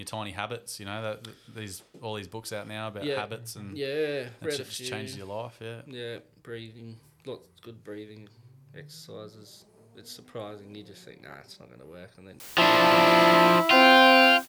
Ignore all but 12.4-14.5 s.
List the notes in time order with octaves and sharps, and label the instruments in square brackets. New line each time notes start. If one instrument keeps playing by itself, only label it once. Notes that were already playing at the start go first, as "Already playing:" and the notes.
[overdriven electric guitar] F3 D4 [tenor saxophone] E4
[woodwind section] C4 G5 [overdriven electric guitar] F4